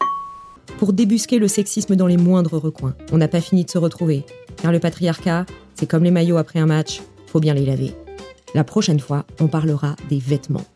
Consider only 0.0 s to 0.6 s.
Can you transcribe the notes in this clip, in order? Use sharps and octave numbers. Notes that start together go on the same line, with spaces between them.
C#6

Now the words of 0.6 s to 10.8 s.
pour débusquer le sexisme dans les moindres recoins. On n'a pas fini de se retrouver, car le patriarcat, c'est comme les maillots après un match, faut bien les laver. La prochaine fois, on parlera des vêtements.